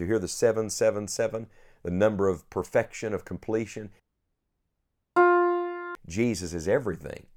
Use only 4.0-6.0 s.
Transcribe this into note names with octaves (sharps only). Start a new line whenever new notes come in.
F4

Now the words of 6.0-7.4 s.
Jesus is everything.